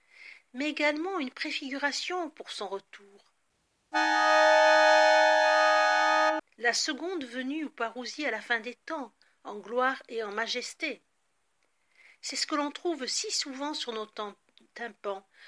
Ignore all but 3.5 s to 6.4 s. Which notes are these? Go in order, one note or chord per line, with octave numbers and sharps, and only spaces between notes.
D#4 D#5 F#5 G#5 A5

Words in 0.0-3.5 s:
mais également une préfiguration pour son retour,